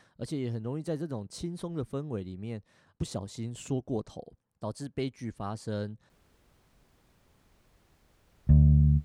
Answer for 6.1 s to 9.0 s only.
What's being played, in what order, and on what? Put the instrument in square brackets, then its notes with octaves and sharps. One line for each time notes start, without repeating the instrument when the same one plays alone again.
[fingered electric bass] D2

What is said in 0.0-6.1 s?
而且也很容易在这种轻松的氛围里面不小心说过头，导致悲剧发生。